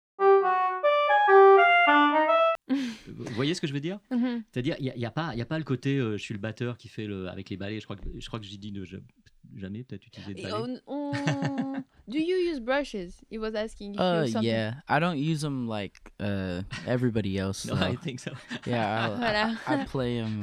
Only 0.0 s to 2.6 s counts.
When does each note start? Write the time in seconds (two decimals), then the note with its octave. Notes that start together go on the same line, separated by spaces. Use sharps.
0.20 G4
0.44 F#4
0.84 D5
1.10 G#5
1.28 G4
1.58 F5
1.87 D4
2.14 D#4
2.28 E5